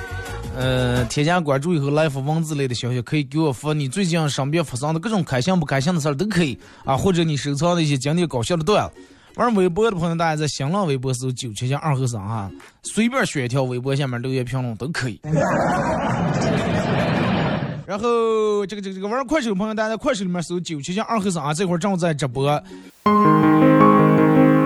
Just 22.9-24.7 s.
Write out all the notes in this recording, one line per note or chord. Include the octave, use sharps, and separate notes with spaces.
G#3 C6
D#3
D#3
C4
G#3 C#6
D#3
D#3
C4